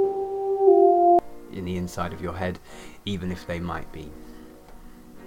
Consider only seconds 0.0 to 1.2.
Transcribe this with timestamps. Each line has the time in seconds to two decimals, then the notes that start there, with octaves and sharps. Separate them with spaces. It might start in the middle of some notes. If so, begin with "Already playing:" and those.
Already playing: G4
0.68 F4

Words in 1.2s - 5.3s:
in the inside of your head, even if they might be